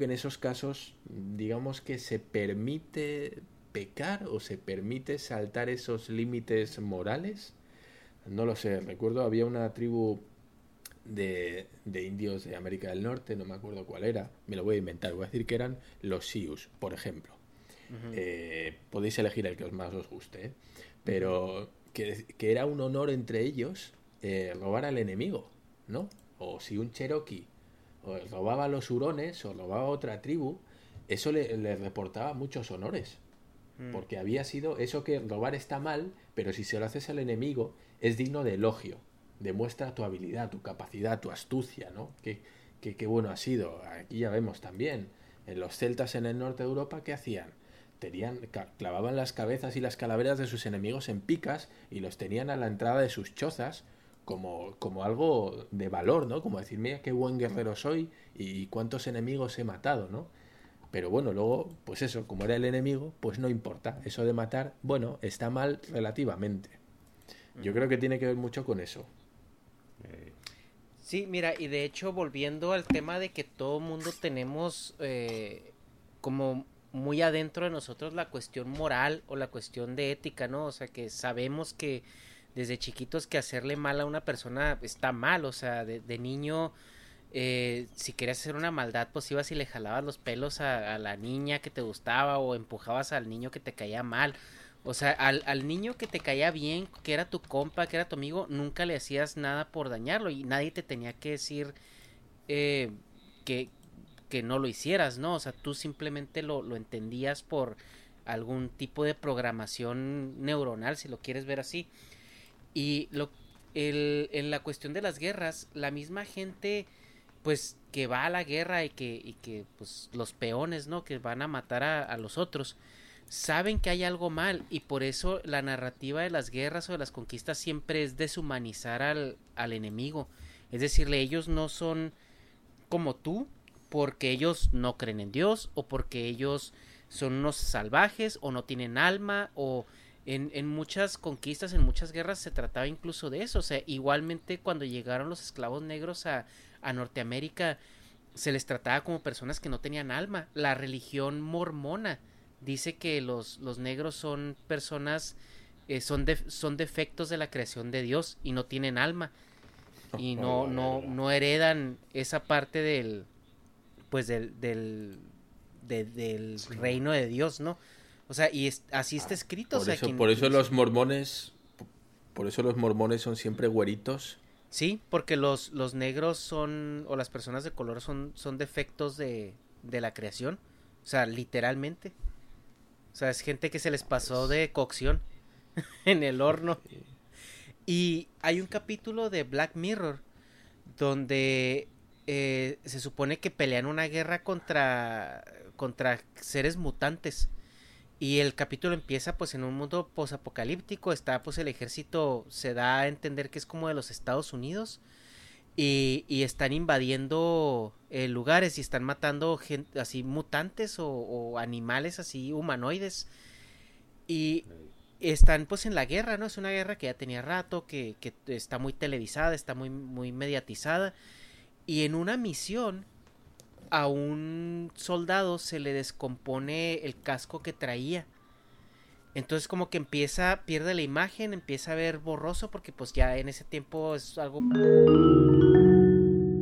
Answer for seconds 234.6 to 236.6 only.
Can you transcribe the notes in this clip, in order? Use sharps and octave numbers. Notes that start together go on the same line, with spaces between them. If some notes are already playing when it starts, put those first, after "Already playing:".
Already playing: B3
D#3 G#4
A#4
D#2
D#4
E4
C#3 F#4
F#2
E4
F#4
F#3